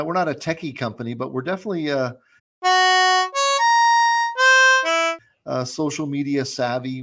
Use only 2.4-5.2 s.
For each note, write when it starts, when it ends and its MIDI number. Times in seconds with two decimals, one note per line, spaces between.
2.64 3.22 66
3.35 3.58 73
3.59 4.28 82
4.38 4.78 72
4.85 5.10 64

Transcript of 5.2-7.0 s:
uh, social media savvy.